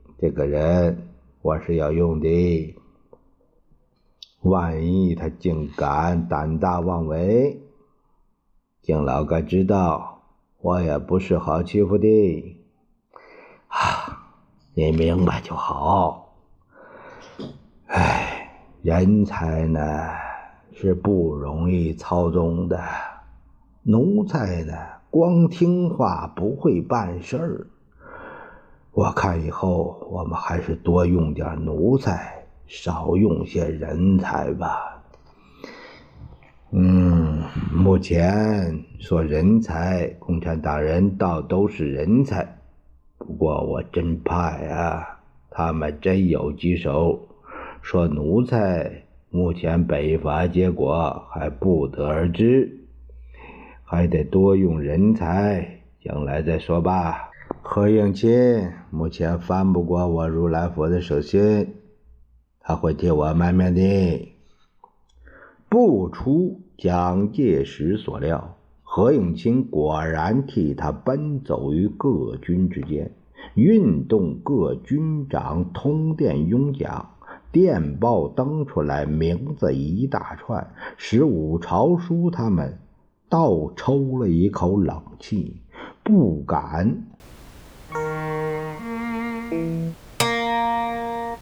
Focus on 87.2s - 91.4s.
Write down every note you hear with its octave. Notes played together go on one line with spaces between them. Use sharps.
D#3 A#4 C#6
A#3
E3
A#3